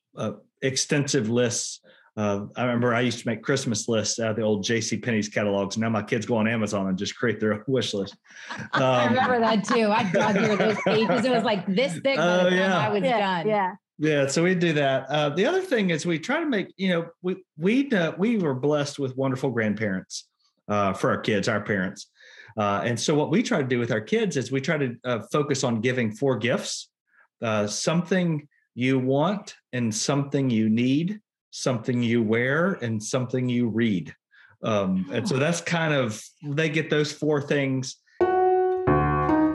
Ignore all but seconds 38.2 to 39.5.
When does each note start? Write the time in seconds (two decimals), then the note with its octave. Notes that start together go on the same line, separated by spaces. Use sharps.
38.21 F#4
38.87 D2
39.29 D#4